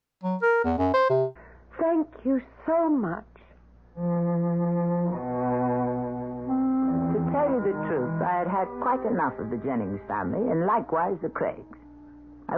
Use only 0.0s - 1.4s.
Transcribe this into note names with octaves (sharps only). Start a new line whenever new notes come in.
F#3
A#4
E2
F#2
C5
C3